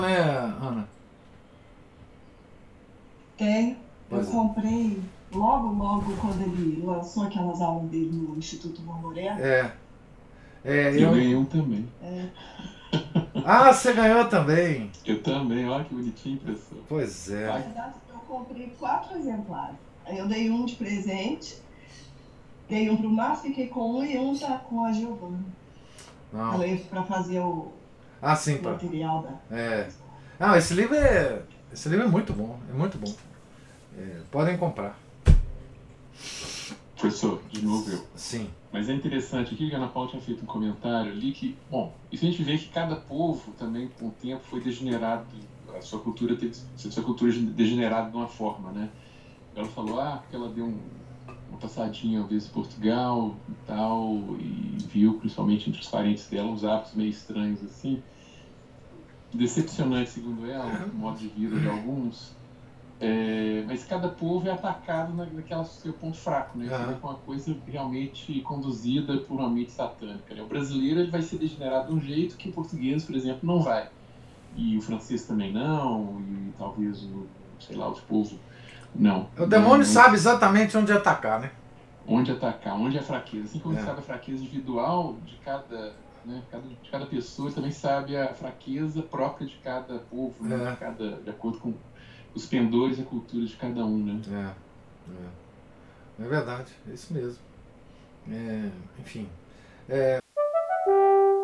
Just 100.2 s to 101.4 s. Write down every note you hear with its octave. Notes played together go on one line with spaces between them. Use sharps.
D5
E5
F#5
G4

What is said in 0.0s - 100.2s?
né, Ana? Tenho. Eu é. comprei logo, logo quando ele lançou aquelas aulas dele no Instituto Moreno. É. é eu, eu ganhei um também. É. ah, você ganhou também. Eu também, olha que bonitinho, professor. Pois é. Na verdade, eu comprei quatro exemplares. Aí eu dei um de presente, dei um pro Márcio, fiquei com um e um tá com a Giovana. Não. Para fazer o ah, sim, material da. É. Não, esse livro é. Esse livro é muito bom. É muito bom. É, podem comprar. Professor, de novo eu. Sim. Mas é interessante aqui que a Ana Paula tinha feito um comentário ali que, bom, isso a gente vê que cada povo também, com o tempo, foi degenerado, a sua cultura teve, a sua cultura degenerada de uma forma, né? Ela falou, ah, porque ela deu um, uma passadinha, às vezes, em Portugal e tal, e viu, principalmente entre os parentes dela, uns hábitos meio estranhos, assim. Decepcionante, segundo ela, o modo de vida de alguns. É, mas cada povo é atacado naquela seu ponto fraco, né? Uhum. com uma coisa realmente conduzida por uma mente satânica. Né? O brasileiro ele vai ser degenerado de um jeito que o português, por exemplo, não vai. E o francês também não, e talvez o, sei lá, os povos não. O demônio não, sabe exatamente onde atacar, né? Onde atacar, onde é a fraqueza. Assim como é. ele sabe a fraqueza individual de cada, né, de cada pessoa, ele também sabe a fraqueza própria de cada povo, né, é. de, cada, de acordo com os pendores e a cultura de cada um, né? É, é. é verdade, é isso mesmo. É, enfim. É,